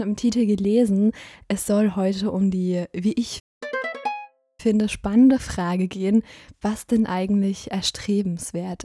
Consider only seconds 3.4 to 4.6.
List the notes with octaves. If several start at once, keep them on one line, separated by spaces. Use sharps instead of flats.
D5
C5
E5
C#5
G#5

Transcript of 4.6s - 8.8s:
finde, spannende Frage gehen, was denn eigentlich erstrebenswert